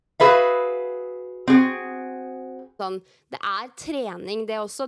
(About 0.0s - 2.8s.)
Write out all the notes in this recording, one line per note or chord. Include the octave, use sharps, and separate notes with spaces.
F#4 G#4 B4 E5 F5
C4 F#4 G#4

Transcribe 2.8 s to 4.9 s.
sånn Det er trening, det også.